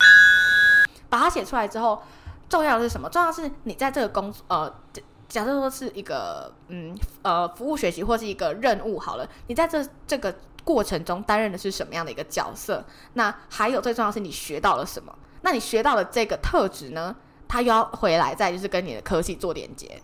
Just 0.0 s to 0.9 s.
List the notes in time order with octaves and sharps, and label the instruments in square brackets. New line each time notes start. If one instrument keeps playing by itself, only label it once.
[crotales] F#6 G#6 A6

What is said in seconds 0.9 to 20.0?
把它写出来之后，重要的是什么？重要是你在这个工呃。假设说是一个嗯呃服务学习或是一个任务好了，你在这这个过程中担任的是什么样的一个角色？那还有最重要的是你学到了什么？那你学到了这个特质呢，他又要回来再就是跟你的科技做连接。